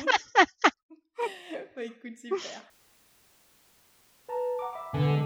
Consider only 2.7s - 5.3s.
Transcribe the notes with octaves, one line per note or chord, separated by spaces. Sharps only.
B4 A5 A#5
F#5 A#5 D6
E5 B5 D6
D3 B3 A4 G#5
G3 G#3 A4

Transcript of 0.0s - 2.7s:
Bah, écoute, super.